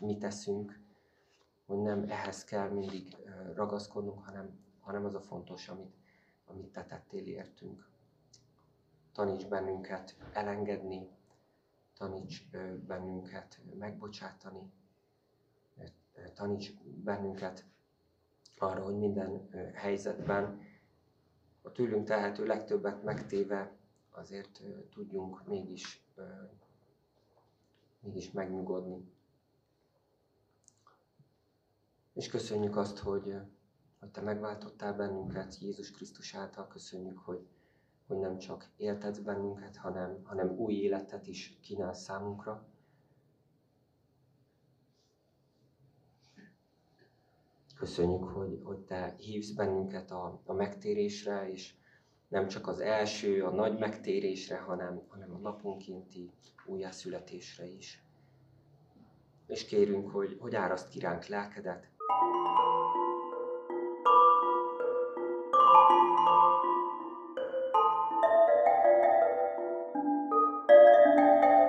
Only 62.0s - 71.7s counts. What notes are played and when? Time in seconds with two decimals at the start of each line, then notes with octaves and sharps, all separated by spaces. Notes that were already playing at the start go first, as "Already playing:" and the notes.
Already playing: A4
62.09 G5 B5
62.22 F4
62.34 C6
62.46 B5
62.56 B4 A5 C6
62.95 F4
63.32 B4
63.70 F4
64.05 B4 B5 D6
64.43 F4
64.80 B4
65.17 F4
65.53 C5 D6
65.60 C6
65.67 B5
65.74 A5 C6
65.90 F4 A5 C6
66.18 C6
66.26 C5 B5 D6
66.64 F4
67.00 E4
67.37 C5
67.74 A4 A5 C6
68.11 E4
68.23 E5
68.48 B4 D5 F5
68.66 E5 G5
68.84 F4 D5 F5
69.03 E5 G5
69.22 B4
69.58 F4
69.95 D4
70.31 A4
70.69 F4 D5 F5
70.87 D5
70.94 E5
71.05 D4
71.18 E5 G5
71.42 C5 E5 G5